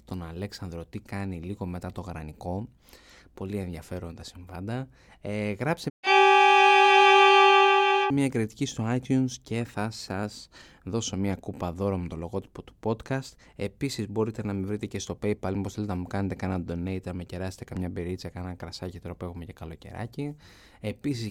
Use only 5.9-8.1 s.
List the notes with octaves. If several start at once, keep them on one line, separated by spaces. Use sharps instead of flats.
G4 G#5